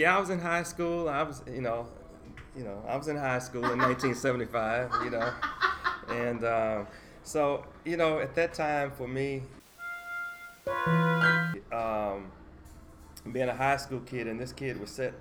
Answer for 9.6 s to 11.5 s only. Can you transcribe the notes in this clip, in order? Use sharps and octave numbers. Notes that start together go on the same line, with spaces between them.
F5
F4 B4 C#5
E3
F6 G6 B6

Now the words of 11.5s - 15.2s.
um, being a high school kid, and this kid was set.